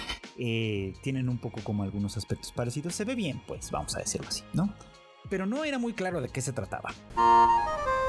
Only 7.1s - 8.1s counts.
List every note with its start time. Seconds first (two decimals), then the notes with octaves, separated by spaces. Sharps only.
7.17 A#3 F4 A#5
7.48 A#5
7.57 G#5
7.66 D#5
7.76 D5
7.86 C5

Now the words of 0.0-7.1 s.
Eh, tienen un poco como algunos aspectos parecidos. Se ve bien, pues, vamos a decirlo así, ¿no? pero no era muy claro de qué se trataba.